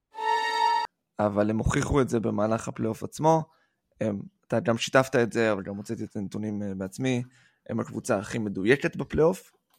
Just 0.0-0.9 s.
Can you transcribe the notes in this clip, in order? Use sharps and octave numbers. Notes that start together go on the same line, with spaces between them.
A4 A#5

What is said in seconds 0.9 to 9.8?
אבל הם הוכיחו את זה במהלך הפלייאוף עצמו. הם, אתה גם שיתפת את זה, אבל גם הוצאתי את הנתונים אה, בעצמי. הם הקבוצה הכי מדויקת בפלייאוף.